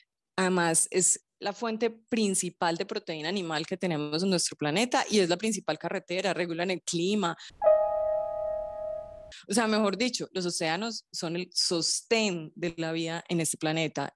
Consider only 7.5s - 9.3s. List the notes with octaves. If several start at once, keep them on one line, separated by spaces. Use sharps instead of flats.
D#5 E5 G#5